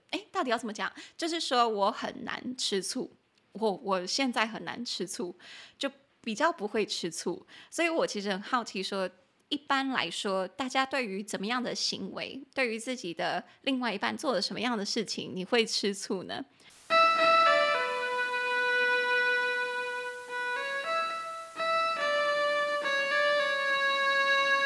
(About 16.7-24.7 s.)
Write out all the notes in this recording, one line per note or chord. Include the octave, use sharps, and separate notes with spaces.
E5
E5
D5
B4
B4
C#5
E5
E5
D5
C#5
D5
C#5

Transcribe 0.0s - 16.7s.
诶，到底要怎么讲？就是说我很难吃醋，我我现在很难吃醋，就比较不会吃醋。所以我其实很好奇，说一般来说，大家对于怎么样的行为，对于自己的另外一半做了什么样的事情，你会吃醋呢